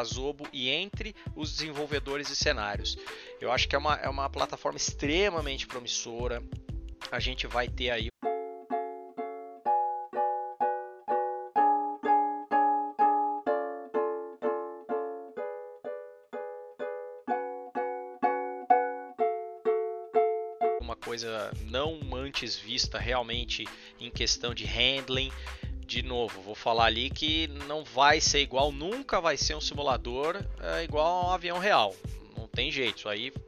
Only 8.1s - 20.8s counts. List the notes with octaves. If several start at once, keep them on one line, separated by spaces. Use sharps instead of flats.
C#4 F#4 A4 F5
C#4 F#4 A4 F5
C#4 F#4 A4 F5
F#4 B4 D5 G#5
F#4 B4 D5 G#5
F#4 B4 D5 G#5
F#4 B4 D5 G#5
D4 G#4 C#5 G#5
D4 G#4 C#5 G#5
D4 G#4 C#5 G#5
D4 G#4 C#5 G#5
C#4 F4 A4 D5
C#4 F4 A4 D5
C#4 F4 A4 D5
C#4 F4 A4 D5
G#4 B4 D5
G#4 B4 D5
G#4 B4 D5
G#4 B4 D5
C#4 F#4 B4 F#5
C#4 F#4 B4 F#5
C#4 F#4 B4 F#5
C#4 F#4 B4 F#5
F#4 A4 F5
F#4 A4 F5
F#4 A4 F5
F#4 A4 F5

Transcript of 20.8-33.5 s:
uma coisa não antes vista realmente em questão de handling. De novo, vou falar ali que não vai ser igual, nunca vai ser um simulador é, igual a um avião real. Não tem jeito. Isso aí,